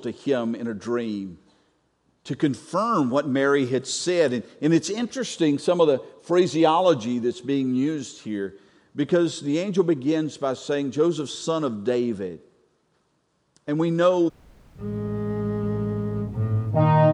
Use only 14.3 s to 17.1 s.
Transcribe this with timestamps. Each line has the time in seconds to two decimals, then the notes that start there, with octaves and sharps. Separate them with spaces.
14.78 A1 G#3
16.32 G#1 A2
16.74 A#2 D#3 D#4